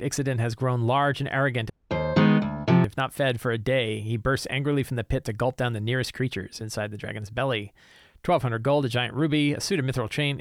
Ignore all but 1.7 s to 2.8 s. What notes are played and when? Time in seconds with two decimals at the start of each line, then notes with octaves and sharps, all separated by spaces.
1.91 D#2 C5
2.16 D#3 G#3 B3
2.42 D2
2.68 C3 F3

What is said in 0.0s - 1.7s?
Ixidin has grown large and arrogant.